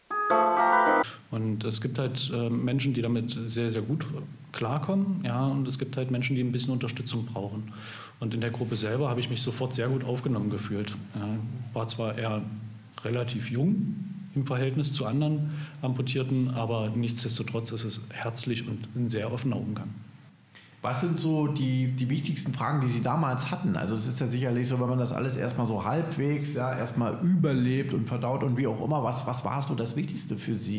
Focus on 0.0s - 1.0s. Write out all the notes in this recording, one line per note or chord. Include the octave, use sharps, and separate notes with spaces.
G#4
F3 A3
G4 F5 A#5
B4
D#3 C4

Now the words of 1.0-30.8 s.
Und es gibt halt äh, Menschen, die damit sehr, sehr gut klarkommen, ja, und es gibt halt Menschen, die ein bisschen Unterstützung brauchen. Und in der Gruppe selber habe ich mich sofort sehr gut aufgenommen gefühlt. Ja, war zwar eher relativ jung, im Verhältnis zu anderen Amputierten, aber nichtsdestotrotz ist es herzlich und ein sehr offener Umgang. Was sind so die, die wichtigsten Fragen, die Sie damals hatten? Also es ist ja sicherlich so, wenn man das alles erstmal so halbwegs, ja, erstmal überlebt und verdaut und wie auch immer, was, was war so das Wichtigste für Sie?